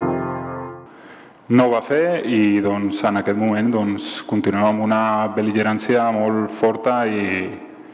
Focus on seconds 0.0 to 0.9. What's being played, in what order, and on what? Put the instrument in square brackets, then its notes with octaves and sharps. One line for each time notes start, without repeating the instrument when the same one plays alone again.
[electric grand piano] F2 C3 D#3 F4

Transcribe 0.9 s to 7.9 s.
no ho va fer i doncs, en aquest moment doncs, continuem amb una bel·ligerància molt forta i,